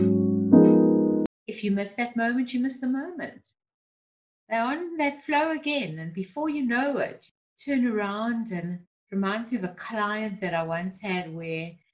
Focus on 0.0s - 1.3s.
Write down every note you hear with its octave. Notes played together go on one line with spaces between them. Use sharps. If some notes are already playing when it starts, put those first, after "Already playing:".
Already playing: G#2 F#3 C#4 F#4
F3 G#3 B3 D#4 A#4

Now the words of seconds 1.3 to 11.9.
If you miss that moment, you miss the moment. They're on, they flow again. And before you know it, you turn around and reminds me of a client that I once had where